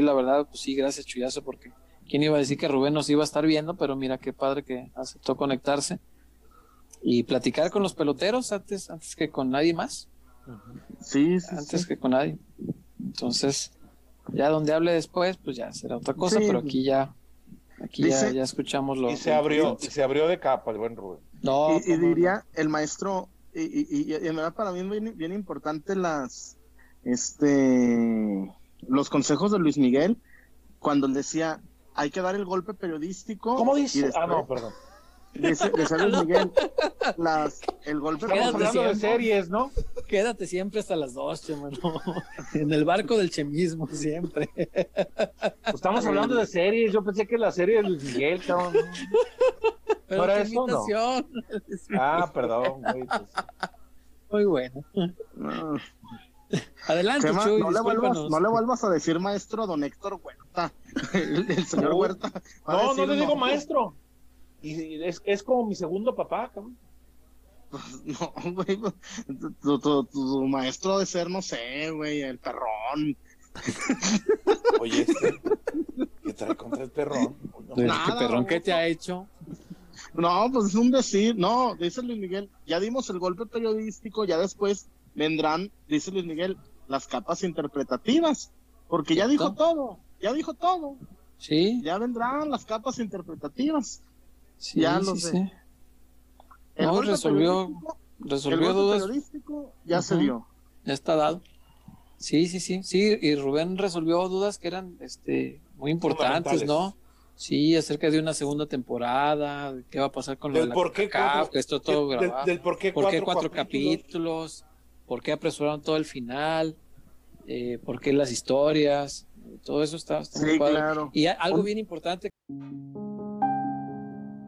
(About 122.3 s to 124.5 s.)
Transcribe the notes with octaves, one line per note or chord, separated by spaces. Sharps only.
C#3
C#3
G#3
G#3
C#3 G5
C#3
G#3
G#3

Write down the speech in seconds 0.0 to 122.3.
la verdad, pues sí, gracias Chuyazo, porque quién iba a decir que Rubén nos iba a estar viendo, pero mira qué padre que aceptó conectarse y platicar con los peloteros antes, antes que con nadie más Sí, sí, antes sí. que con nadie. Entonces, ya donde hable después, pues ya será otra cosa, Sí. pero aquí ya, aquí ya, Dice- ya escuchamos lo. Y se abrió, y se abrió de capa el buen Rubén. No, y, y cómo no. diría el maestro, y, y, y- y en verdad para mí es bien, bien importante las, este, los consejos de Luis Miguel, cuando él decía, hay que dar el golpe periodístico. ¿Cómo dice? después Ah, no, perdón. Dice, decía Luis Miguel, las, el golpe Estamos hablando de siempre. series, ¿no? Quédate siempre hasta las dos, Chema, no. En el barco del chemismo, siempre. Pues estamos hablando de series. Yo pensé que la serie de Luis Miguel, cabrón. Pero ¿Ahora qué eso, no? Ah, perdón, güey. pues. Muy bueno. No, Adelante, Chema, Chuy, no, le vuelvas, no le vuelvas a decir maestro a don Héctor Huerta. El, el señor No. Huerta. No, no le digo maestro. Y es, es como mi segundo papá, cabrón. No, güey. Tu, tu- tu maestro de ser, no sé, güey, el perrón. Oye, este, ¿qué trae contra el perrón? No, Pues, Nada, ¿Qué perrón que baboso. te ha hecho? No, pues es un decir. No, dice Luis Miguel, ya dimos el golpe periodístico, ya después vendrán, dice Luis Miguel, las capas interpretativas. Porque ya dijo todo, ya dijo todo. Sí, Ya vendrán las capas interpretativas. Sí, ya sí, lo sé. sí. El No, resolvió- el Resolvió dudas ya se dio. Ya está dado. Sí, sí, sí, sí, y Rubén resolvió dudas que eran este muy importantes. ¿no? Sí, acerca de una segunda temporada, de qué va a pasar con lo de la por qué cuatro- que esto todo del- grabado. del por qué ¿Por qué cuatro cuatro capítulos? ¿Por qué apresuraron todo el final? Eh, ¿Por qué las historias? Todo eso está, está Sí, claro. Y algo bien importante